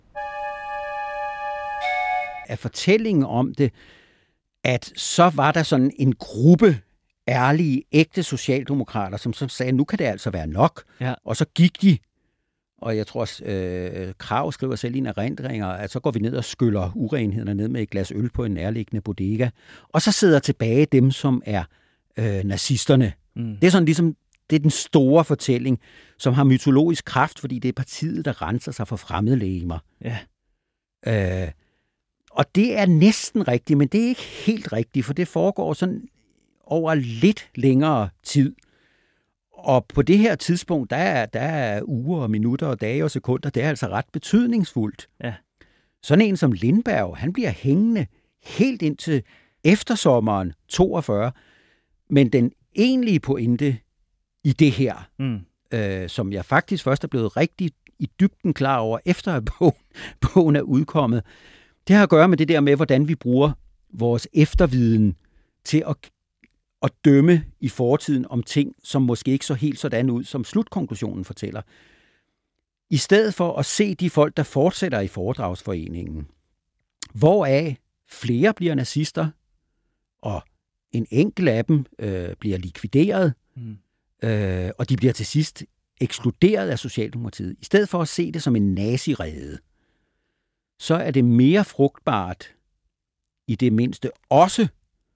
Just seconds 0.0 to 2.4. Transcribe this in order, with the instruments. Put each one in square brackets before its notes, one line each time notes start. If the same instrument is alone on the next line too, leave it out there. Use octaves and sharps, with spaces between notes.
[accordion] D5 G#5
[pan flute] F#5